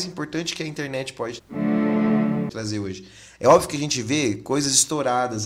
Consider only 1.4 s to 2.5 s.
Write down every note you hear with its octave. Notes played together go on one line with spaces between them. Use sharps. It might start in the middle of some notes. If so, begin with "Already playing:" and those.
D3 F3 F#3 A3